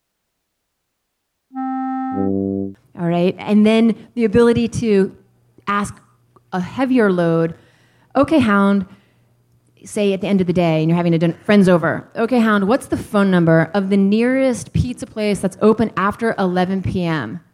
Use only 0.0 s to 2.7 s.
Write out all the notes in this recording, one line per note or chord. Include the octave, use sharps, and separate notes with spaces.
C4
G2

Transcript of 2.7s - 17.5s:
all right? And then the ability to ask a heavier load. Okay, Hound. Say at the end of the day, and you're having a friends over. Okay, Hound. What's the phone number of the nearest pizza place that's open after 11 p.m.?